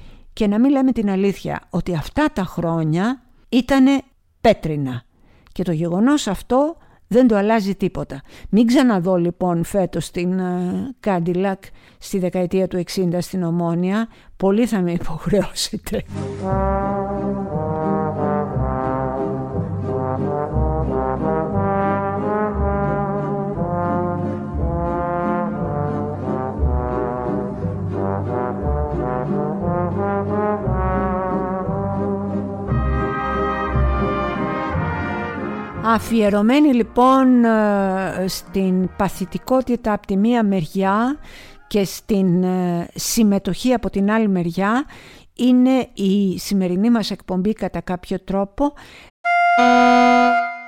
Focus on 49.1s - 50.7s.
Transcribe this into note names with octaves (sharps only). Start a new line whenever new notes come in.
F5
B3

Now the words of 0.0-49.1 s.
και να μην λέμε την αλήθεια ότι αυτά τα χρόνια ήταν πέτρινα. Και το γεγονός αυτό δεν το αλλάζει τίποτα. Μην ξαναδώ λοιπόν φέτος την Cadillac στη δεκαετία του 60 στην Ομόνια. Πολύ θα με υποχρεώσετε. Αφιερωμένη λοιπόν ε, στην παθητικότητα από τη μία μεριά και στην ε, συμμετοχή από την άλλη μεριά είναι η σημερινή μας εκπομπή κατά κάποιο τρόπο